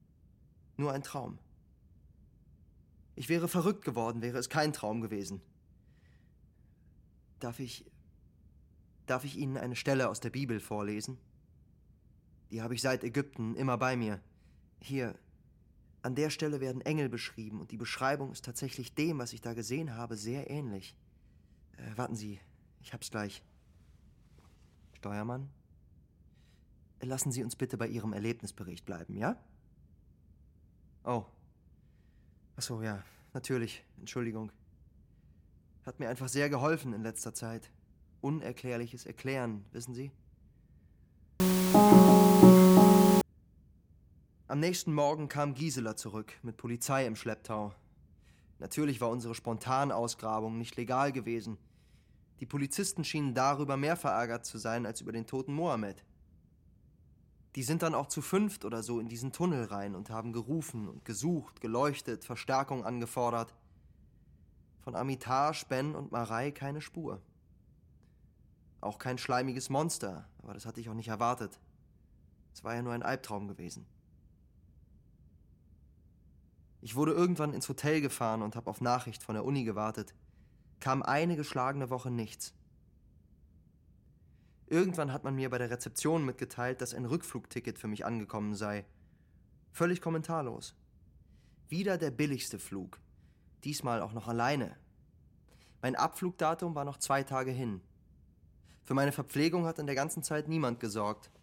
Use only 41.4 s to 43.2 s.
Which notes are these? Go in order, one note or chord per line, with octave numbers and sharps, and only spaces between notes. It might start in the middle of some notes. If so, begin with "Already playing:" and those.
Already playing: F#3
G#3
F#3
G#3
F#3
G#3